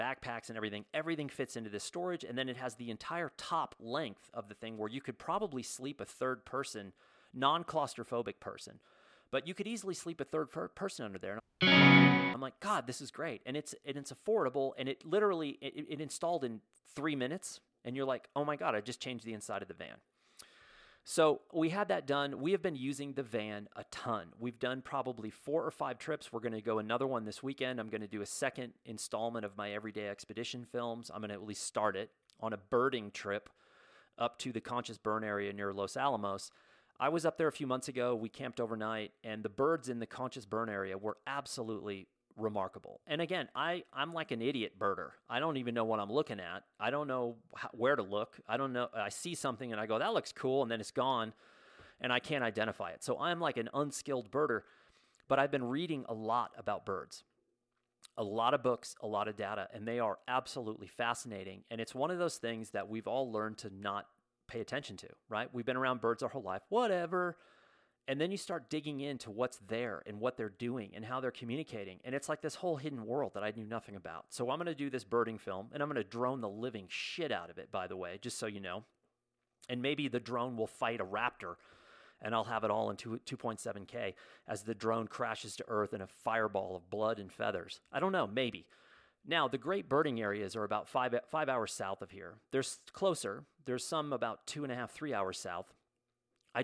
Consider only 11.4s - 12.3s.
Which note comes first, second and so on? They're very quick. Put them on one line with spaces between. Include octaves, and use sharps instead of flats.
F#3 C#4 D#4 C#3 B3